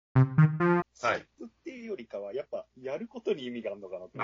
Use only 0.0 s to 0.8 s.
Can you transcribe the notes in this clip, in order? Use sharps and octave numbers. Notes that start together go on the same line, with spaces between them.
C3
D#3
F3